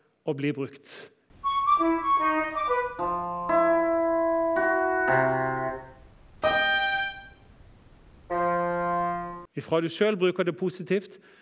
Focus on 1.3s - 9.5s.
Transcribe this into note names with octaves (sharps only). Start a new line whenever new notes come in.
C#6
D6
E4
C#6
D#4
D#5
D6
B4
F3
E4
F#4
C3
D#5 G5
F3